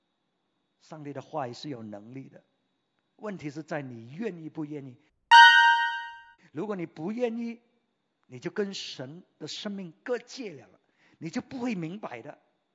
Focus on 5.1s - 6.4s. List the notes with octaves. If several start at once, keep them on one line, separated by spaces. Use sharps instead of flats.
A#5 F#6 G6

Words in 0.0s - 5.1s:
上帝的话语是有能力的，问题是在你愿意不愿意。